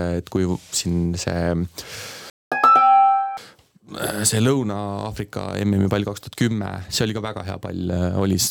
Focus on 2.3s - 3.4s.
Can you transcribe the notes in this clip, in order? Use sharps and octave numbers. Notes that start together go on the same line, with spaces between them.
G#5
E6
G5